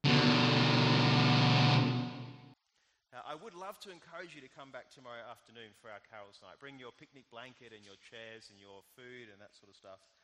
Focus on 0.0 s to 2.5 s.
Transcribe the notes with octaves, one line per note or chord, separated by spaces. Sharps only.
B2 D3